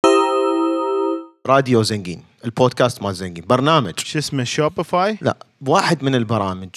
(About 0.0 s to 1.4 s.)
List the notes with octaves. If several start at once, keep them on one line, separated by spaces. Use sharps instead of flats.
E4 G4 C5 A#5 D#6 E6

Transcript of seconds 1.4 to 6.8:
راديو زنقين البودكاست مال زنقين برنامج. شو اسمه؟ شوبيفاي لا واحد من البرامج.